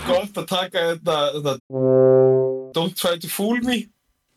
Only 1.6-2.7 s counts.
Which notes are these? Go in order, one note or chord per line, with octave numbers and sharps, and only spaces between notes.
C3